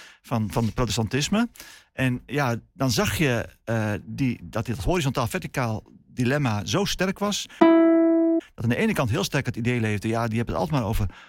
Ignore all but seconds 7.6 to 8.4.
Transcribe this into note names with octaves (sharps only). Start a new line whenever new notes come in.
E4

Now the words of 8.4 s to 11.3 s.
Dat aan de ene kant heel sterk het idee leefde. Ja, die hebben het altijd maar over,